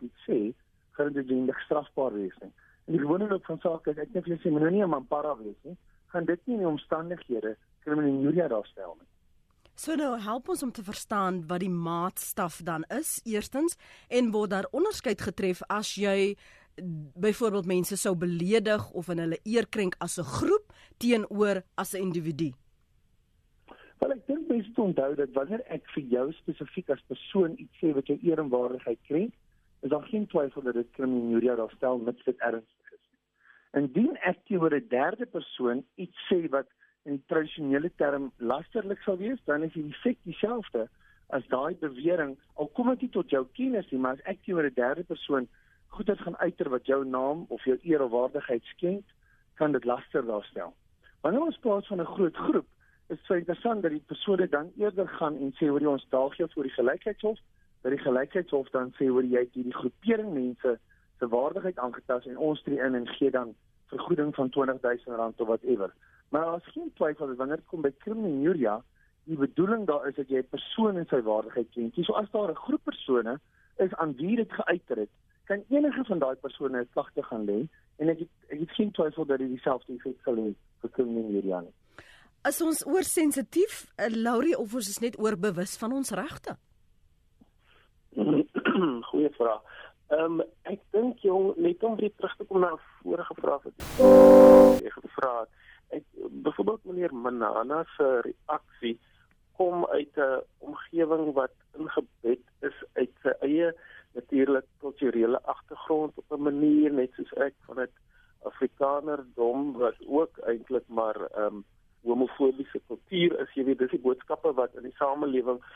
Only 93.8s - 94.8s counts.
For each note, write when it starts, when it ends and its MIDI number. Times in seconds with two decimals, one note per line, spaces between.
94.00 94.73 55
94.00 94.73 59
94.00 94.73 62
94.00 94.73 72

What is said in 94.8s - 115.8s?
jy gevra het. Ek byvoorbeeld meneer Manana se reaksie kom uit 'n omgewing wat ingebed is uit sy eie natuurlik kulturele agtergrond op 'n manier net soos ek van dit Afrikanerdom wat ook eintlik maar ehm um, homofobiese kultuur is, jy weet, dis die boodskappe wat in die samelewing